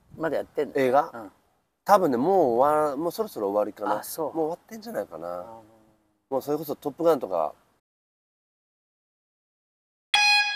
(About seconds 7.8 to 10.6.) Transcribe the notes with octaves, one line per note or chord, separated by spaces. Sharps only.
G#5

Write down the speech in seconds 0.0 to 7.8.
まだやってんだよ映画、うん。多分ねもう終わもうそろそろ終わりかな。あそう。もう終わってんじゃないかなもうそれこそ「トップガン」とか